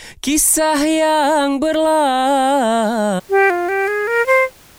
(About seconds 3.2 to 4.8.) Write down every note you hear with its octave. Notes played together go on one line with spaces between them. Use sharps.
G4
F4
G4
G#4
A#4
C5